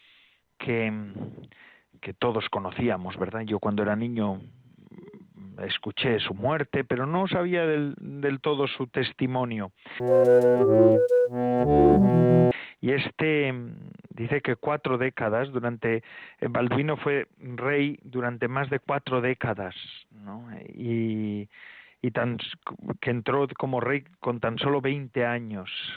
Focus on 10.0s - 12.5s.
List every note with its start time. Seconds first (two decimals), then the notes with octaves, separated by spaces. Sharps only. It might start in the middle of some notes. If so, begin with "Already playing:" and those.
Already playing: B2
10.08 C5
10.26 B4
10.42 B4
10.59 A2 G4
10.76 F4
10.93 B4
11.09 B4
11.27 B2
11.60 D2 D3
11.77 F4
11.88 A2
11.94 B2 G3
12.11 E3
12.28 E3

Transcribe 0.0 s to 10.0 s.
que que todos conocíamos, ¿verdad? Yo cuando era niño escuché su muerte, pero no sabía del, todo su testimonio.